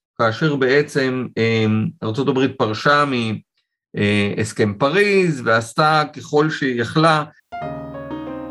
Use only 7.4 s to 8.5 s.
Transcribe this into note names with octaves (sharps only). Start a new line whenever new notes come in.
F5
D#2 C#3 D#5
C#5
D#4
C4